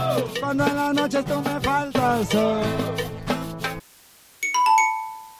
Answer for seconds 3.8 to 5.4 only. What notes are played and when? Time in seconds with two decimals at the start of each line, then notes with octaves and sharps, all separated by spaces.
4.43 C#7
4.54 B5
4.66 A5
4.78 C#7